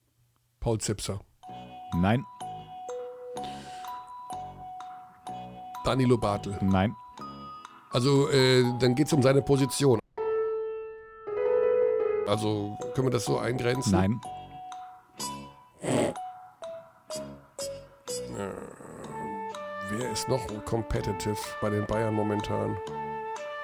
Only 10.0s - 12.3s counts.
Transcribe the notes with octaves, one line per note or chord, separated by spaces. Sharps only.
A4
G#4
B4
A4
B4
A4
G#4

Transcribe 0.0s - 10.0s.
Paul Zipser. Nein. Danilo Bartel. Nein. Also, äh, dann geht es um seine Position.